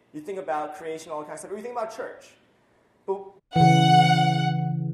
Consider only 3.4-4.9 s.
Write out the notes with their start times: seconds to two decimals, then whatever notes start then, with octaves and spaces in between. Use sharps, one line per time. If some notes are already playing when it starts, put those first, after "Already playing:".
3.56 C#3 E3 F#5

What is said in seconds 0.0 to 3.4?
You think about creation, all that kind of stuff, or you think about church. But